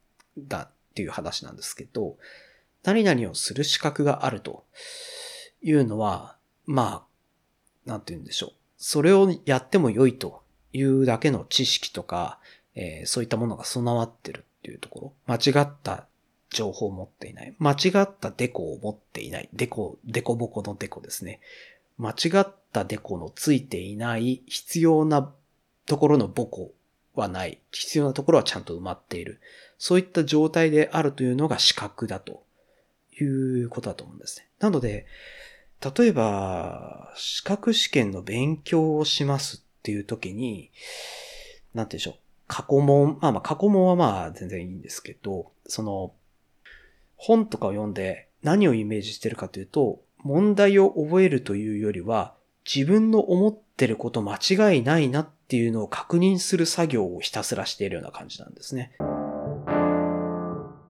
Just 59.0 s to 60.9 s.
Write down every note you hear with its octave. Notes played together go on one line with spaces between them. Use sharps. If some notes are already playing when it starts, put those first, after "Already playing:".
Already playing: D2 D3 G#3 C4
F2 D3 G#3 D4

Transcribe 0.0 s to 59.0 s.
だっていう話なんですけど、何々をする資格があるというのは、まあ、なんて言うんでしょう。それをやっても良いというだけの知識とか、えー、そういったものが備わってるっていうところ。間違った情報を持っていない。間違ったデコを持っていない。デコ、デコボコのデコですね。間違ったデコのついていない必要なところのボコはない。必要なところはちゃんと埋まっている。そういった状態であるというのが資格だということだと思うんですね。なので、例えば、資格試験の勉強をしますっていう時に、なんて言うんでしょう。過去問、まあまあ過去問はまあ全然いいんですけど、その、本とかを読んで何をイメージしてるかというと、問題を覚えるというよりは、自分の思ってること間違いないなっっていうのを確認する作業をひたすらしているような感じなんですね。